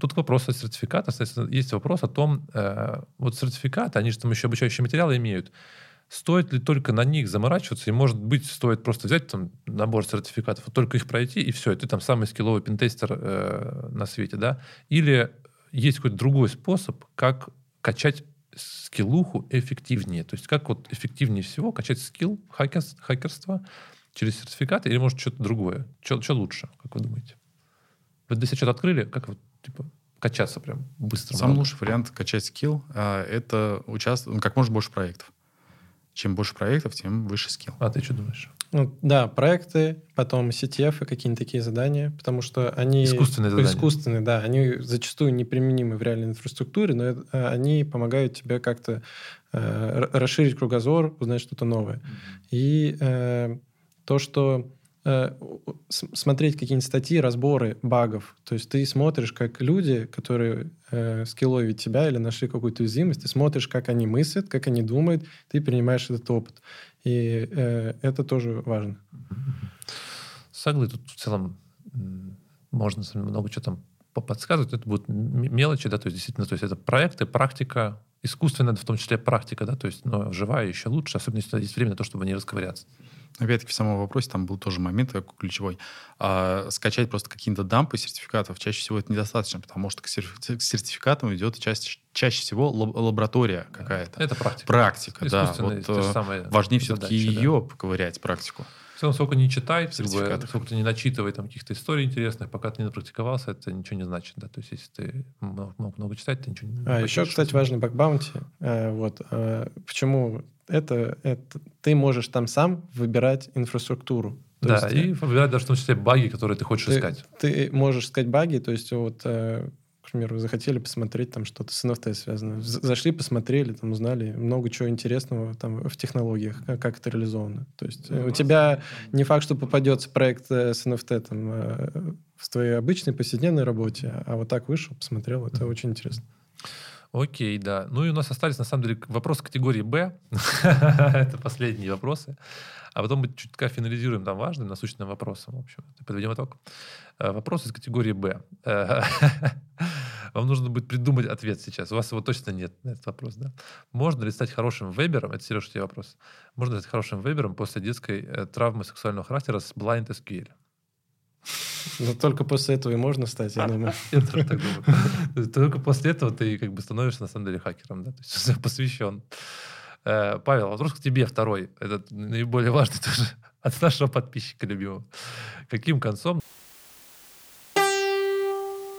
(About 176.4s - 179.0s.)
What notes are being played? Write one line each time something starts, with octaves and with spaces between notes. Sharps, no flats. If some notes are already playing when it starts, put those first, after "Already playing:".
G4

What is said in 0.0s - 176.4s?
тут вопрос о сертификатах. Есть вопрос о том, э, вот сертификаты, они же там еще обучающие материалы имеют стоит ли только на них заморачиваться, и, может быть, стоит просто взять там набор сертификатов, вот только их пройти, и все, и ты там самый скилловый пентестер э, на свете, да? Или есть какой-то другой способ, как качать скиллуху эффективнее? То есть как вот эффективнее всего качать скилл хакер, хакерства через сертификаты, или, может, что-то другое? Что, что лучше, как вы думаете? Вы для себя что-то открыли? Как вот, типа, качаться прям быстро? Самый лучший вариант качать скилл э,– это участвовать, ну, как можно больше проектов. Чем больше проектов, тем выше скилл. А ты что думаешь? Ну, да, проекты, потом CTF и какие-нибудь такие задания, потому что они... Искусственные задания. Искусственные, да. Они зачастую неприменимы в реальной инфраструктуре, но это, они помогают тебе как-то э, расширить кругозор, узнать что-то новое. Mm-hmm. И э, то, что смотреть какие-нибудь статьи, разборы багов. То есть ты смотришь, как люди, которые э, скилловят тебя или нашли какую-то уязвимость, ты смотришь, как они мыслят, как они думают, ты принимаешь этот опыт. И э, это тоже важно. Саглы тут в целом можно много чего там подсказывать, это будут мелочи, да, то есть действительно, то есть это проекты, практика, искусственная, в том числе практика, да, то есть, но живая еще лучше, особенно если есть время на то, чтобы не расковыряться. Опять-таки в самом вопросе там был тоже момент такой ключевой. А, скачать просто какие-то дампы сертификатов чаще всего это недостаточно, потому что к сертификатам идет чаще, чаще всего лаборатория какая-то. Это практика. Практика, да. Вот, э, важнее все-таки ее да. поковырять, практику целом, сколько не читай, как бы, сколько ты не начитывай там каких-то историй интересных, пока ты не напрактиковался, это ничего не значит. Да? То есть, если ты много, много читать, ты ничего не А еще, кстати, важный бакбаунти. Э, вот. Э, почему это, это? Ты можешь там сам выбирать инфраструктуру. То да, есть, и выбирать даже в том числе баги, которые ты хочешь ты, искать. Ты можешь искать баги, то есть вот э, к примеру, захотели посмотреть там что-то с NFT связано. Зашли, посмотрели, там узнали много чего интересного там в технологиях, как это реализовано. То есть ну, у тебя не факт, что попадется проект э, с NFT там, э, в твоей обычной повседневной работе, а вот так вышел, посмотрел, это очень интересно. Окей, да. Ну и у нас остались, на самом деле, вопросы категории Б. Это последние вопросы. А потом мы чутка финализируем там важным, насущным вопросом. В общем, подведем итог. Э, вопрос из категории Б. Э, вам нужно будет придумать ответ сейчас. У вас его точно нет на этот вопрос. Да? Можно ли стать хорошим вебером? Это, Сереж, тебе вопрос. Можно ли стать хорошим вебером после детской э, травмы сексуального характера с blind SQL? Но только после этого и можно стать, я думаю. Я тоже так думаю. Только после этого ты как бы становишься на самом деле хакером, да, то есть посвящен. Э, Павел, вопрос к тебе второй. Это наиболее важный тоже от нашего подписчика любимого. Каким концом